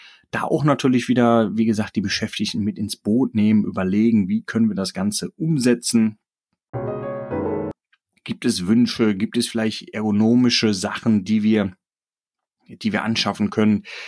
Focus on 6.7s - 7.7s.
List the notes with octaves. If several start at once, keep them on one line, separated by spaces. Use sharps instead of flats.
C#2 B2 G#3 C#5
D#5
C#5
F#1 F#2 D#3 G#3 B4
A4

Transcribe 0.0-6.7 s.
da auch natürlich wieder, wie gesagt, die Beschäftigten mit ins Boot nehmen, überlegen, wie können wir das Ganze umsetzen.